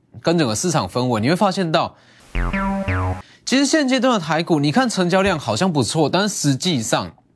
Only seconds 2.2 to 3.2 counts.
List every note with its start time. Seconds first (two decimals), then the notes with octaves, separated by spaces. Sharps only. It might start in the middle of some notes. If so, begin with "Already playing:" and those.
2.35 F1
2.53 G3
2.88 F#2